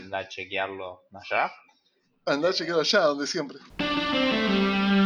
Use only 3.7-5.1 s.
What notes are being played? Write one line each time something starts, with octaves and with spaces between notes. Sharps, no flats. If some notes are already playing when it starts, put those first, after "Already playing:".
D4
D4
C4
A3
G3